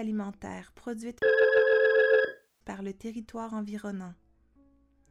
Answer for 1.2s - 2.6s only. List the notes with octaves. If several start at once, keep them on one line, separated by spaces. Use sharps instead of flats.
A4 C5 G#6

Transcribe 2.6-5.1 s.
par le territoire environnant.